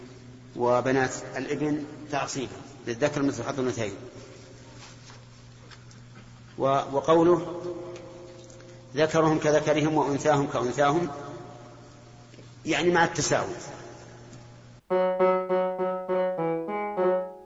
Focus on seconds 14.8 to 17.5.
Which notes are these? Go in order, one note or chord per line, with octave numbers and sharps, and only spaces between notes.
F#3
F#3
F#3
F#3
F#3
E3
G#3
F#3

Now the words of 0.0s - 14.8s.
وبنات الابن تعصيبا. للذكر مثل حظ الأنثيين. وقوله ذكرهم كذكرهم وأنثاهم كأنثاهم يعني مع التساوي.